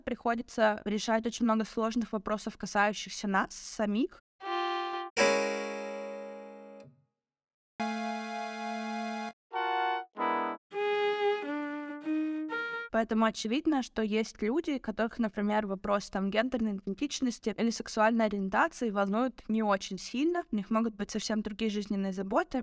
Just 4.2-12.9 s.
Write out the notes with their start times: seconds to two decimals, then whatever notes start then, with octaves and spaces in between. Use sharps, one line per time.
4.43 F4 G4
5.17 G#3 C#4 E4 F#4 A#4
7.80 A3 F5 G#5
9.53 F4 F#4 A#4 F#5 A5
10.17 G#3 B3 D4 E4 A#4
10.74 G#4
11.45 D4
12.03 D#4
12.50 A#4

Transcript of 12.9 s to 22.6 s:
Поэтому очевидно, что есть люди, которых, например, вопрос там гендерной идентичности или сексуальной ориентации волнует не очень сильно. У них могут быть совсем другие жизненные заботы.